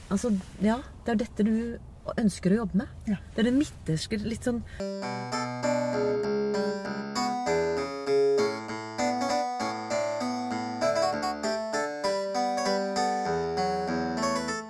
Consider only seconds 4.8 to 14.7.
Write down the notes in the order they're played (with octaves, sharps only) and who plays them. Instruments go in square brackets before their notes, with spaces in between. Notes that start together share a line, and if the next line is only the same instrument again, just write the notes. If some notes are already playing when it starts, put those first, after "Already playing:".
Already playing: [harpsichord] G3
B2
B2 A4
B2 D4
C#2
C#2
G3
C#2
B3 F#4
E2 D4
C#3
C#3
A2 C#4
A2
B3 D4
C#4
B3 D4
A2 C#4
A2 D4
B3
A2
D3 E4
E4
F#4
D2
F#4
A3 G4
D3 A4
G3 B4
B3
C#5
G3 B4
B3 A4
E2
F#3
E2
A3
C#5
B4
A4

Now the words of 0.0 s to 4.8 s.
Altså, ja. Det er dette du ønsker å jobbe med. Ja. Det er det midterske litt sånn